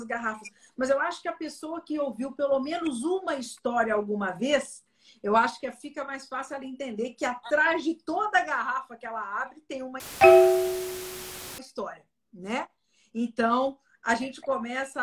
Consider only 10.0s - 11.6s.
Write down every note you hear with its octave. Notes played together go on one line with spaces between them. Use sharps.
F#4 E5 G5